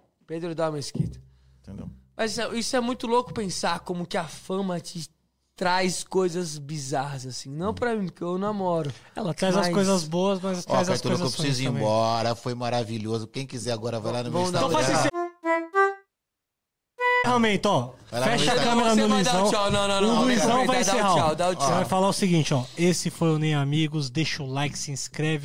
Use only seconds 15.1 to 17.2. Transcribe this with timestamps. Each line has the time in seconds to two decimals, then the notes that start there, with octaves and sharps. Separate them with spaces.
15.13 F4
15.45 E4
15.75 G4
17.00 B4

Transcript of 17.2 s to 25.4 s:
encerramento, ó. Fecha a Instagram. câmera Você no vai dar o Luizão. tchau. Não, não, não. O Luizão vai dá o encerrar. tchau, ó. dá o tchau. Você vai falar o seguinte, ó. Esse foi o Nem Amigos. Deixa o like, se inscreve.